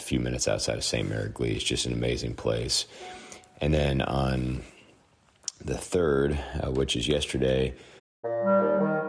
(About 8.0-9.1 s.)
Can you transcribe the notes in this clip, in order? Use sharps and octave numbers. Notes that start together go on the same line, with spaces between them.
A#2
G3
D#2
D#3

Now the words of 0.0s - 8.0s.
few minutes outside of Sainte-Mère-Église. It's just an amazing place. And then on the third, uh, which is yesterday,